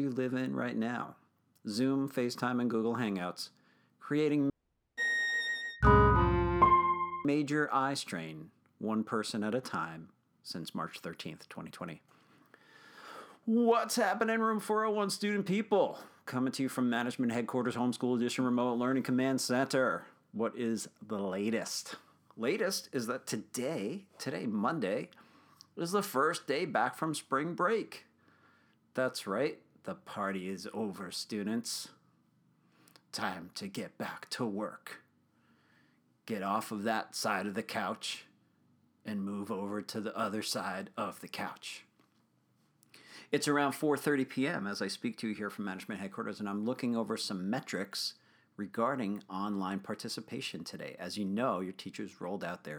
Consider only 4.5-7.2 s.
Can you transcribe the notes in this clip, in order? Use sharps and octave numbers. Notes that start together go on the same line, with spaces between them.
A#6
C2 F#2 A2 C3 G#3 B5 D#6 F#6
F3 A5
C6